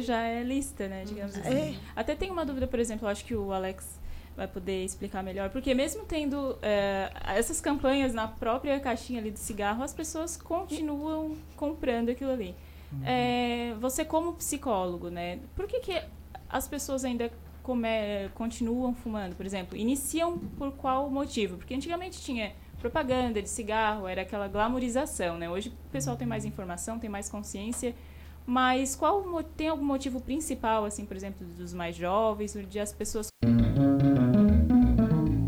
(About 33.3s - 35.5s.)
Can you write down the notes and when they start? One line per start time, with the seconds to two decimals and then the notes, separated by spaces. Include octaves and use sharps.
33.43 A#2
33.59 G#1
33.76 C#3
34.00 C#3
34.16 B2
34.34 G#3
34.48 D#2
34.70 B3
34.82 A#1
34.98 A3
35.11 D#3
35.26 A1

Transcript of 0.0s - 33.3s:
já é lista, né, digamos assim. É. Até tem uma dúvida, por exemplo, acho que o Alex vai poder explicar melhor, porque mesmo tendo é, essas campanhas na própria caixinha ali do cigarro, as pessoas continuam comprando aquilo ali. É, você como psicólogo, né, por que, que as pessoas ainda come- continuam fumando, por exemplo? Iniciam por qual motivo? Porque antigamente tinha propaganda de cigarro, era aquela glamorização, né? Hoje o pessoal tem mais informação, tem mais consciência, mas qual tem algum motivo principal, assim, por exemplo, dos mais jovens, de as pessoas